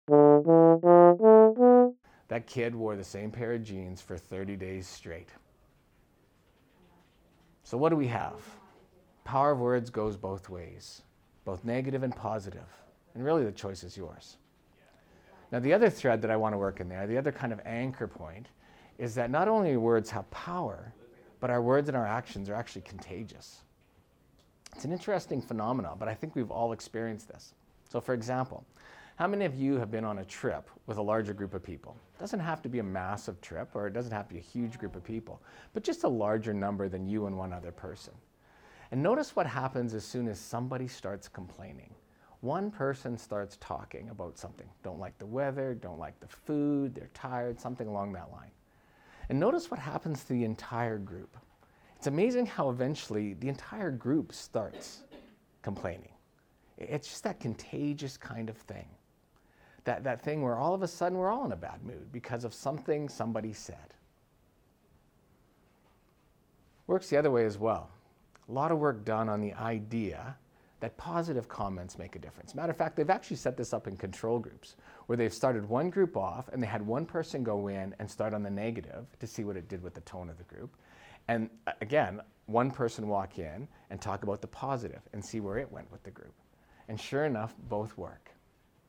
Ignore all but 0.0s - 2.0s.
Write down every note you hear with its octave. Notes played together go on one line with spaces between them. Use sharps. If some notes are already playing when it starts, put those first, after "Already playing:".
D3
E3
F3
A3
B3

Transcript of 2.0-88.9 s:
That kid wore the same pair of jeans for 30 days straight. So, what do we have? Power of words goes both ways, both negative and positive. And really, the choice is yours. Now, the other thread that I want to work in there, the other kind of anchor point, is that not only words have power, but our words and our actions are actually contagious. It's an interesting phenomenon, but I think we've all experienced this. So, for example, how many of you have been on a trip with a larger group of people? It doesn't have to be a massive trip or it doesn't have to be a huge group of people, but just a larger number than you and one other person. And notice what happens as soon as somebody starts complaining. One person starts talking about something. Don't like the weather, don't like the food, they're tired, something along that line. And notice what happens to the entire group. It's amazing how eventually the entire group starts complaining. It's just that contagious kind of thing. That, that thing where all of a sudden we're all in a bad mood because of something somebody said. Works the other way as well. A lot of work done on the idea that positive comments make a difference. Matter of fact, they've actually set this up in control groups where they've started one group off and they had one person go in and start on the negative to see what it did with the tone of the group. And uh, again, one person walk in and talk about the positive and see where it went with the group. And sure enough, both work.